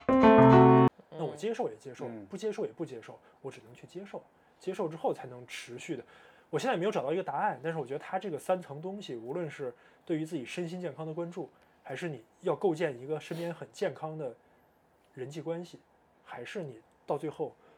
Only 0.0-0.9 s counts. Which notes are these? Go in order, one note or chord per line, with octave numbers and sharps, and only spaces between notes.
C4
A3
C3
F#4